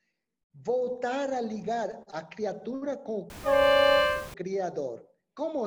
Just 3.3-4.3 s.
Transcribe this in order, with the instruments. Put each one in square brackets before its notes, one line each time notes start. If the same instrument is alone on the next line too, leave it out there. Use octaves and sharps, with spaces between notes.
[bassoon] C#4 [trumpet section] C5 D5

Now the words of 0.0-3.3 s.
voltar a ligar a criatura com o